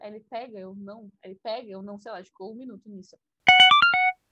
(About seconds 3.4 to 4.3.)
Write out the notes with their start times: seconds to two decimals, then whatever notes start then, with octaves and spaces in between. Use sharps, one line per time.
3.48 F#5
3.60 F#5
3.71 D6
3.82 F6
3.94 F#5